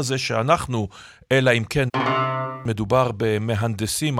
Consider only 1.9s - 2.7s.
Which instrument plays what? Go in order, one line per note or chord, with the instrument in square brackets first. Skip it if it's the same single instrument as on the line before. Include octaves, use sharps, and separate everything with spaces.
[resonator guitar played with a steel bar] C3
B2
C3